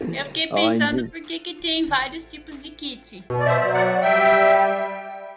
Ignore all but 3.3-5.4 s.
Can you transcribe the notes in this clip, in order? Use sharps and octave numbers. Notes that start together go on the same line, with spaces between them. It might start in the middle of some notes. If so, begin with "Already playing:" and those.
Already playing: B2
D5
C5 E5
F#3
D5 F#5
G3 E5 G5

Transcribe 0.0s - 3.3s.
Eu fiquei pensando por que, que tem vários tipos de kit.